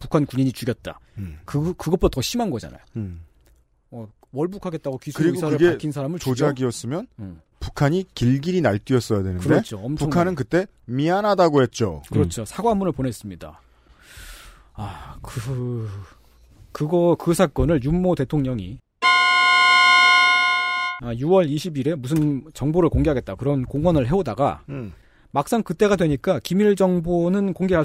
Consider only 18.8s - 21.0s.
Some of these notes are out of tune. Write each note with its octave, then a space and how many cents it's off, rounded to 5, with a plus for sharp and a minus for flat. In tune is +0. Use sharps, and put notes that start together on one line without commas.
F#5 -45 C6 +0